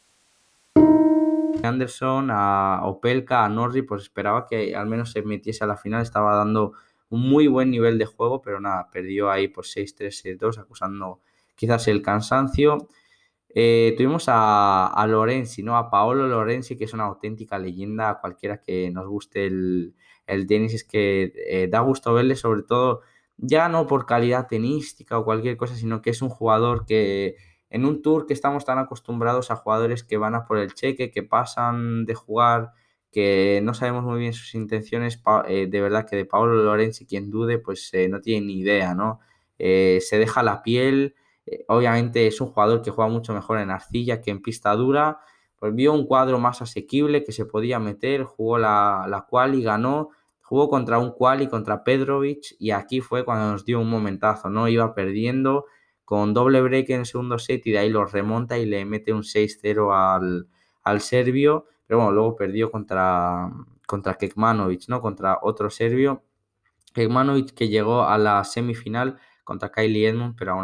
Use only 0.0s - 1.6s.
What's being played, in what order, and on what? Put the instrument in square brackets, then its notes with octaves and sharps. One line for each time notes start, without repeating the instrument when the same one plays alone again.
[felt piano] D#4 E4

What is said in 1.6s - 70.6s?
Anderson, a Opelka, a Norri, pues esperaba que al menos se metiese a la final, estaba dando un muy buen nivel de juego, pero nada, perdió ahí por 6-3, 6-2, acusando quizás el cansancio. Eh, tuvimos a, Lorenzi, ¿no? A Paolo Lorenzi, que es una auténtica leyenda, a cualquiera que nos guste el, tenis, es que eh, da gusto verle, sobre todo, ya no por calidad tenística o cualquier cosa, sino que es un jugador que en un tour que estamos tan acostumbrados a jugadores que van a por el cheque, que pasan de jugar, que no sabemos muy bien sus intenciones, eh, de verdad que de Paolo Lorenzi, quien dude, pues no tiene ni idea, ¿no? se deja la piel eh, obviamente es un jugador que juega mucho mejor en arcilla que en pista dura. Pues vio un cuadro más asequible que se podía meter, jugó la, la y ganó, jugó contra un y contra Pedrovic, y aquí fue cuando nos dio un momentazo, ¿no? Iba perdiendo con doble break en el segundo set y de ahí lo remonta y le mete un 6-0 al, al, serbio, pero bueno, luego perdió contra, contra Kekmanovic, ¿no? Contra otro serbio. Kekmanovic que llegó a la semifinal contra Kylie Edmund, pero aún